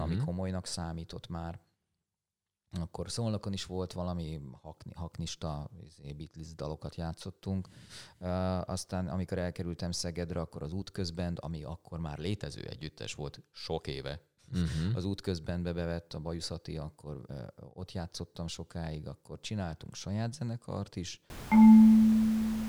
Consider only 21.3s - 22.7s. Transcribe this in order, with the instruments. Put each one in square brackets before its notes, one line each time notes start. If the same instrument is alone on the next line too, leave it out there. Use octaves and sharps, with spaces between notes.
[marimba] A3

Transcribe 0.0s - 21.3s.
ami komolynak számított már akkor Szolnokon is volt valami hakni, haknista izé, Beatles dalokat játszottunk. Uh, aztán amikor elkerültem Szegedre, akkor az útközben, ami akkor már létező együttes volt sok éve, uh-huh. az útközben bevett a Bajuszati, akkor uh, ott játszottam sokáig, akkor csináltunk saját zenekart is,